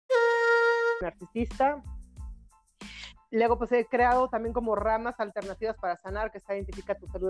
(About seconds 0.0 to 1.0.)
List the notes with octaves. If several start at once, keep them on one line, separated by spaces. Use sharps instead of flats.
C5
A#4